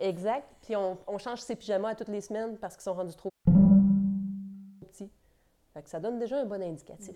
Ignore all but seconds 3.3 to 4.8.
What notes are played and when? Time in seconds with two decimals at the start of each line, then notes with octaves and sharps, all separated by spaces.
3.47 F3
3.55 G3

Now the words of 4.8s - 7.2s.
petits. Fait que ça donne déjà un bon indicatif.